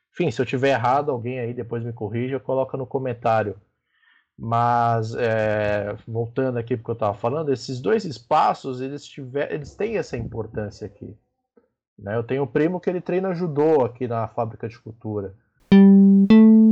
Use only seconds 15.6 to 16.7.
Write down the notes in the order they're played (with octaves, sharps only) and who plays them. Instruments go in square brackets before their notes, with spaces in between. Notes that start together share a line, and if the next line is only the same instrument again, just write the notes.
[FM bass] G3
A3